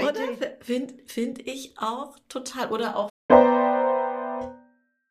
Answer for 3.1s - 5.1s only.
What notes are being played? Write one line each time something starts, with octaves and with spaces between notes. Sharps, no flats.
B3 C5 D5 E5 G5 A#5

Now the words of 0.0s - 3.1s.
Oder Idee. finde find ich auch total. Oder auch